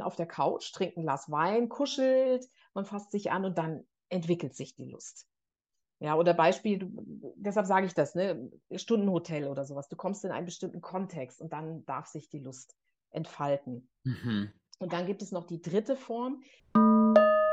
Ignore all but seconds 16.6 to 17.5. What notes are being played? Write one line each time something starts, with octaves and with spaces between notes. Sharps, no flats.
A3
D#5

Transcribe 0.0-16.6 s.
auf der Couch, trinkt ein Glas Wein, kuschelt, man fasst sich an und dann entwickelt sich die Lust. Ja, oder Beispiel, du, deshalb sage ich das, ne, Stundenhotel oder sowas. Du kommst in einen bestimmten Kontext und dann darf sich die Lust entfalten. Mhm. Und dann gibt es noch die dritte Form,